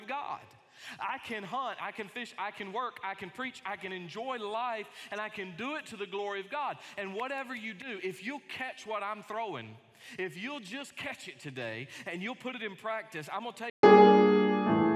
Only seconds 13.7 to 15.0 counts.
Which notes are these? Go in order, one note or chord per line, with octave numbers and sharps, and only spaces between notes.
G3 A#3 D4 F4 G#4
A2 E3 A3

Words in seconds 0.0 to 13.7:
of God. I can hunt, I can fish, I can work, I can preach, I can enjoy life, and I can do it to the glory of God. And whatever you do, if you'll catch what I'm throwing, if you'll just catch it today and you'll put it in practice, I'm gonna tell